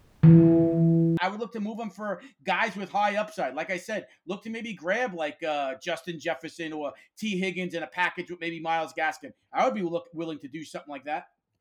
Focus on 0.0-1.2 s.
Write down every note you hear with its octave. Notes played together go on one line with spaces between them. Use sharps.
E3